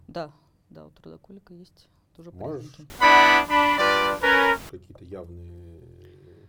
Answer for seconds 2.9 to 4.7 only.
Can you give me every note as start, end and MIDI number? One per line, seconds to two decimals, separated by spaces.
3.01 3.38 59
3.01 3.38 62
3.01 3.38 64
3.01 3.38 74
3.01 3.38 78
3.01 3.38 83
3.48 3.74 62
3.48 3.74 83
3.77 4.12 55
3.77 4.12 62
3.77 4.12 65
3.77 4.12 71
3.77 4.12 74
4.23 4.51 61
4.23 4.51 70
4.23 4.51 71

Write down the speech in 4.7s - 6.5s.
какие-то явные,